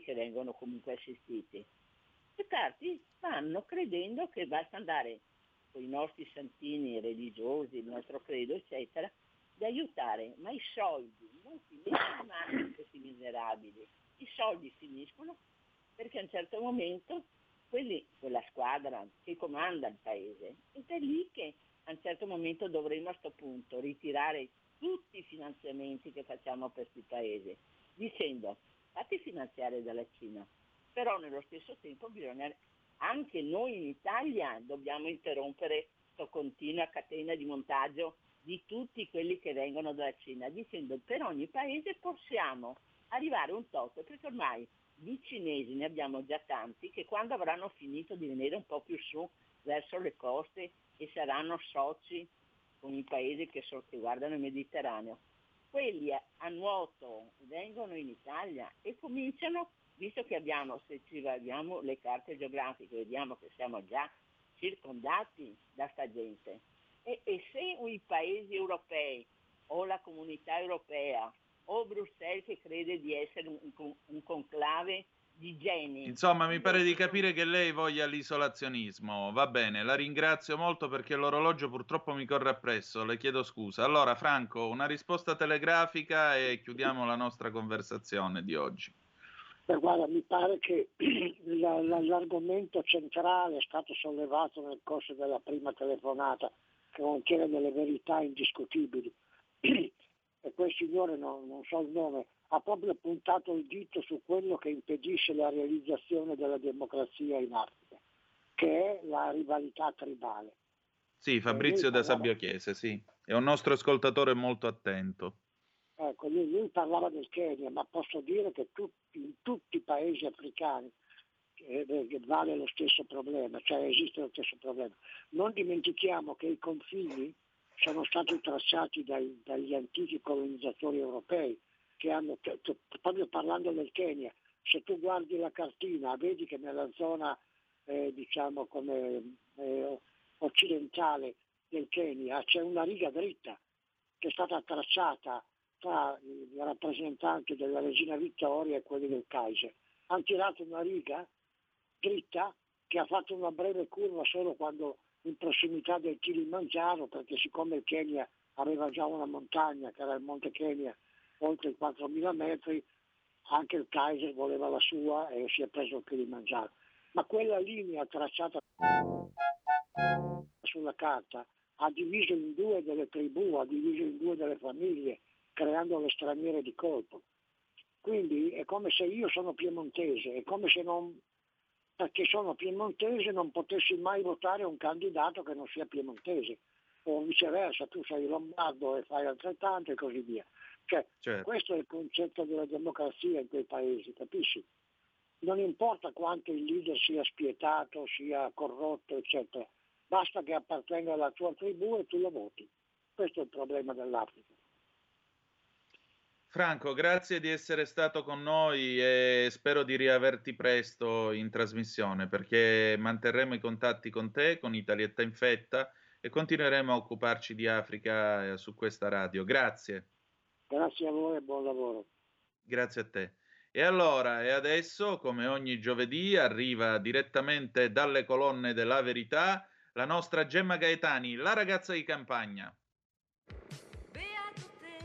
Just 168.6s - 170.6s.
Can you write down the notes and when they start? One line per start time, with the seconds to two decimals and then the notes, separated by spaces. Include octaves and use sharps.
168.81 F#1 F2 F3 F#5 A5
169.39 F5 G#5
169.68 F#5 A5
169.97 D2 D3 F3 F5 G#5